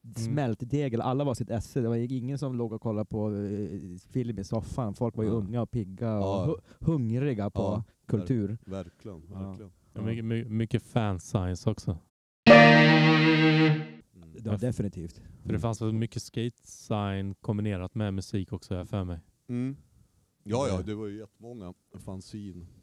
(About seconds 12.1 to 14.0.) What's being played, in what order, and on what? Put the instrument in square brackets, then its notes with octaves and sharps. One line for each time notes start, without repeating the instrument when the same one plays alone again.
[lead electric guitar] D#3 [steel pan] A#3 D5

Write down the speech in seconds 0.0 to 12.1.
smältdegel, alla var sitt esse. Det var ingen som låg och kollade på eh, film i soffan. Folk var ju Ja. unga och pigga och hungriga på Ja. kultur. verkligen. Ja. verkligen. Ja, mycket, my- mycket fanscience också.